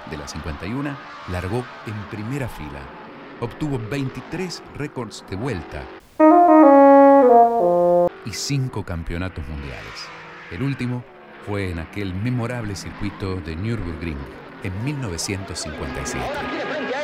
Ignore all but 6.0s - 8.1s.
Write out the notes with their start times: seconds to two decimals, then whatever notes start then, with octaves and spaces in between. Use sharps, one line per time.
6.20 D#4
6.31 F4
6.48 D#4
6.63 C#4
7.22 B3
7.29 A#3
7.44 A#3
7.61 F3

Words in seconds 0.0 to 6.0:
de las 51, largó en primera fila. Obtuvo 23 récords de vuelta